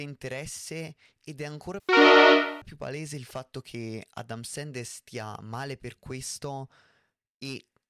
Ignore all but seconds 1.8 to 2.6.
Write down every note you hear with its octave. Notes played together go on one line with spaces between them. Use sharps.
D4 F#4 A#4 D#5 E5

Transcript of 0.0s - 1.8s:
interesse ed è ancora